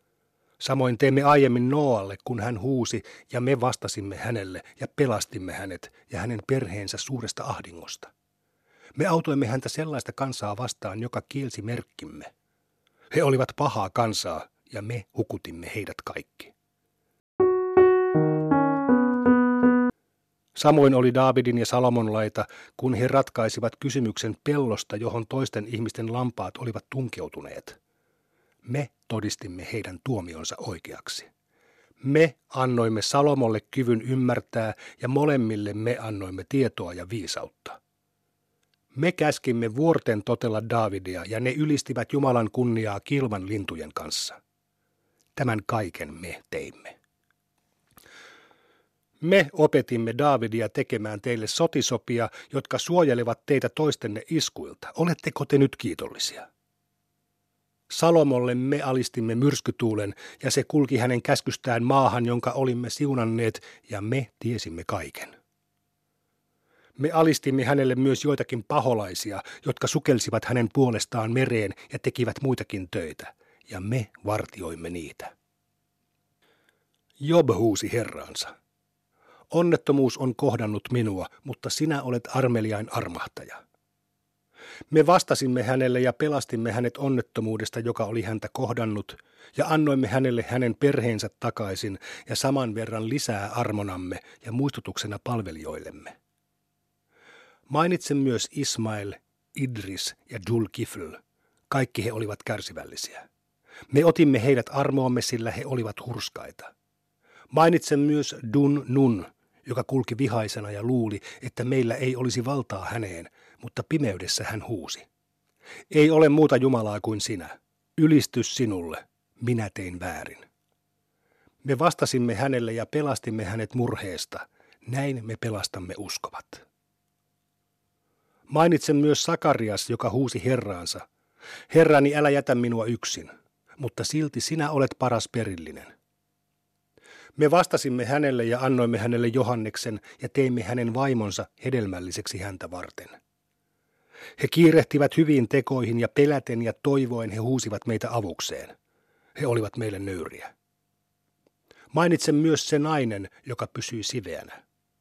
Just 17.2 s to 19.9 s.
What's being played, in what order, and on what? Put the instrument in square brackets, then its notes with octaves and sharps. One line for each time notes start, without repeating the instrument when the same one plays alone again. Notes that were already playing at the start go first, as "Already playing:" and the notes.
[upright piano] F#4
F#4
D#3
C#4
B3
B3
B3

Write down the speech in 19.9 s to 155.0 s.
Samoin oli Daavidin ja Salomon laita, kun he ratkaisivat kysymyksen pellosta, johon toisten ihmisten lampaat olivat tunkeutuneet. Me todistimme heidän tuomionsa oikeaksi. Me annoimme Salomolle kyvyn ymmärtää ja molemmille me annoimme tietoa ja viisautta. Me käskimme vuorten totella Daavidia ja ne ylistivät Jumalan kunniaa kilvan lintujen kanssa. Tämän kaiken me teimme. Me opetimme Daavidia tekemään teille sotisopia, jotka suojelevat teitä toistenne iskuilta. Oletteko te nyt kiitollisia? Salomolle me alistimme myrskytuulen, ja se kulki hänen käskystään maahan, jonka olimme siunanneet, ja me tiesimme kaiken. Me alistimme hänelle myös joitakin paholaisia, jotka sukelsivat hänen puolestaan mereen ja tekivät muitakin töitä, ja me vartioimme niitä. Job huusi herraansa. Onnettomuus on kohdannut minua, mutta sinä olet armeliain armahtaja. Me vastasimme hänelle ja pelastimme hänet onnettomuudesta, joka oli häntä kohdannut, ja annoimme hänelle hänen perheensä takaisin ja saman verran lisää armonamme ja muistutuksena palvelijoillemme. Mainitsen myös Ismail, Idris ja Julkifl. Kaikki he olivat kärsivällisiä. Me otimme heidät armoamme, sillä he olivat hurskaita. Mainitsen myös Dun Nun, joka kulki vihaisena ja luuli, että meillä ei olisi valtaa häneen, mutta pimeydessä hän huusi. Ei ole muuta Jumalaa kuin sinä. Ylistys sinulle. Minä tein väärin. Me vastasimme hänelle ja pelastimme hänet murheesta. Näin me pelastamme uskovat. Mainitsen myös Sakarias, joka huusi Herraansa. Herrani, älä jätä minua yksin, mutta silti sinä olet paras perillinen. Me vastasimme hänelle ja annoimme hänelle Johanneksen ja teimme hänen vaimonsa hedelmälliseksi häntä varten. He kiirehtivät hyviin tekoihin ja peläten ja toivoen he huusivat meitä avukseen. He olivat meille nöyriä. Mainitsen myös se nainen, joka pysyi siveänä.